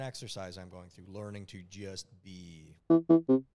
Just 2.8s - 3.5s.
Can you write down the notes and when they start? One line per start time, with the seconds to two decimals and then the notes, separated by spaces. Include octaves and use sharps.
2.90 E3
3.09 E3
3.29 C3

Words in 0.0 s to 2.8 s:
exercise I'm going through, learning to just be